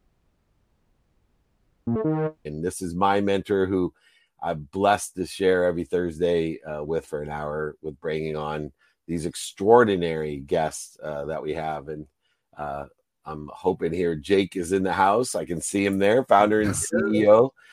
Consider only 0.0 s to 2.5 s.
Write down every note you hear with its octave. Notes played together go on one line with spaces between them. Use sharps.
A#2
A3
D#3